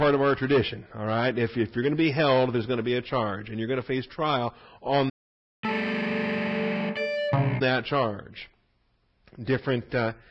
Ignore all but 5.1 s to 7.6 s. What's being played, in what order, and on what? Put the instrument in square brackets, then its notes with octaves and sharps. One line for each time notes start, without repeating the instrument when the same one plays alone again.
[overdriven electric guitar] G3 A3 [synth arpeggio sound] A4
[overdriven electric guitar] D5
[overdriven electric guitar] B1 [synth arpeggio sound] C#3